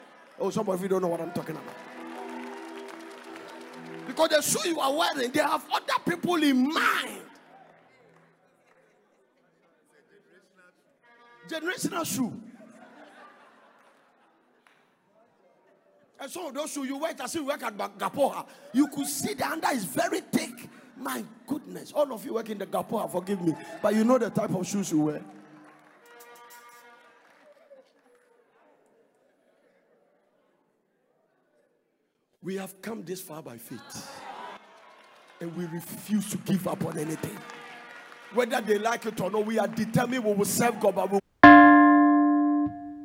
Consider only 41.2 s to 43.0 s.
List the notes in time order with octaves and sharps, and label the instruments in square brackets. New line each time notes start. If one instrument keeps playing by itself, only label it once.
[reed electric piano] D4 F5 C6 G#6 A6